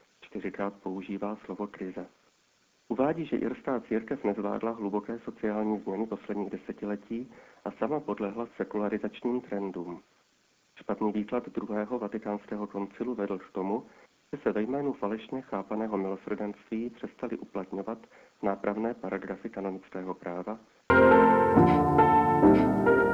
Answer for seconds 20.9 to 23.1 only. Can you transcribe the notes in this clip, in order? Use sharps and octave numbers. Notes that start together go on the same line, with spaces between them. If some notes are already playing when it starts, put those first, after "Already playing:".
Already playing: F2 C3 F3 A3 A#4 C5
A4
D#2 D3 F3
A4
C2 A#2 G3 C4 D#4
A#4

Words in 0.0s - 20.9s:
čtyřikrát používá slovo krize. Uvádí, že irská církev nezvládla hluboké sociální změny posledních desetiletí a sama podlehla sekularizačním trendům. Špatný výklad druhého vatikánského koncilu vedl k tomu, že se ve jménu falešně chápaného milosrdenství přestali uplatňovat nápravné paragrafy kanonického práva,